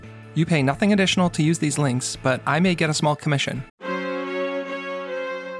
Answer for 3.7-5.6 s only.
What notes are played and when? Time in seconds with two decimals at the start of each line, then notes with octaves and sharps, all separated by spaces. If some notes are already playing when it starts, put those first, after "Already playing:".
3.83 F#3 C#4 C5
4.25 C#5
4.66 F#3 C#4 C#5
5.08 C5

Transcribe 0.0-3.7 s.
You pay nothing additional to use these links, but I may get a small commission,